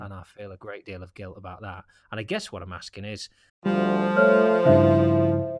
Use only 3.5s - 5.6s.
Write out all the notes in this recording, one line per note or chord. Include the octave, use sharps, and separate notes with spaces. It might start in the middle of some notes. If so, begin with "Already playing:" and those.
D2 F3 G3
A3 C#5 F6
G2 C#3 E4 C5 E5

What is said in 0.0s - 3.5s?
and I feel a great deal of guilt about that. And I guess what I'm asking is,